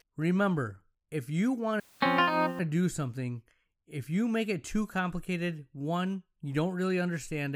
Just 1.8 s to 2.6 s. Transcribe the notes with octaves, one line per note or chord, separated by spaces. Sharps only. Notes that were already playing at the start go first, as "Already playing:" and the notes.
F3 C4 C#4
F4
D#4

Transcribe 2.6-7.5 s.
to do something, if you make it too complicated, one, you don't really understand